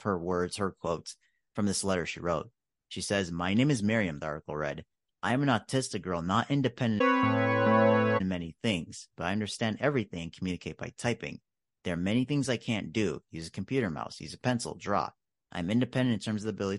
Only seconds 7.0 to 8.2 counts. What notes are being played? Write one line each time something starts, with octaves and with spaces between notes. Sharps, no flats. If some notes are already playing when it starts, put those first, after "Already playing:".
Already playing: C4 B4 C#5
A2
A3